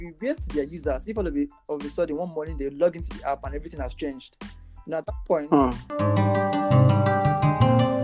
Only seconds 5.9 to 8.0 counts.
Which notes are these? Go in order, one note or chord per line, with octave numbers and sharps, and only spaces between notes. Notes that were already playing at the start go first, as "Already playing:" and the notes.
Already playing: D4
G#2
G3
G4
D4
G#2 C3
G3
G4
D3 G4
D3 G#3
A#2 C4
D5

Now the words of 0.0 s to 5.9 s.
be weird to their users if all of, it, of a sudden one morning they log into the app and everything has changed. Now at that point, Hmm.